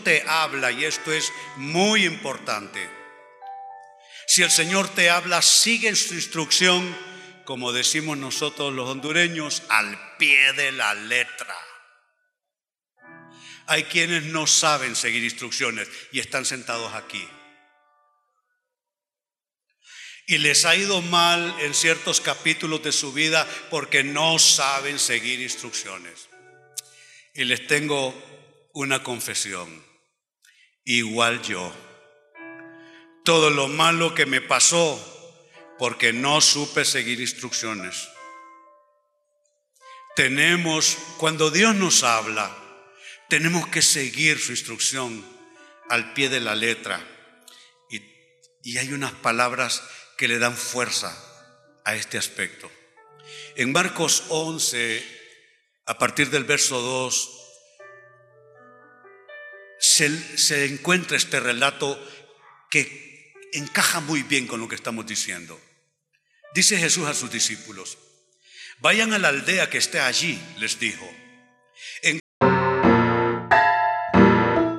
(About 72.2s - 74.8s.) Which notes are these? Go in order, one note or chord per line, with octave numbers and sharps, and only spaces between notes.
F#2 C3 C5
F2 A#2 F3
E5 F5 A5 B5 G#6 A#6
F2 A#2 E3 G3
E4